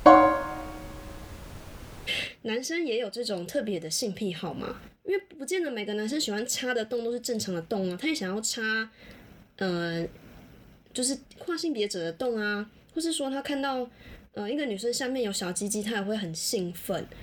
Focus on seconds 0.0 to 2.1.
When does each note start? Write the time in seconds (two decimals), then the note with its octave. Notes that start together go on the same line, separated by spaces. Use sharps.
0.06 D#4 C#5 F5 F#5 C6 C#6